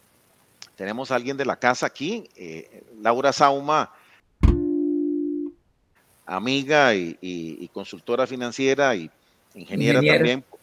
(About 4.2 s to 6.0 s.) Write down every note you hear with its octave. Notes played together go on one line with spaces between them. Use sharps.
D4 F4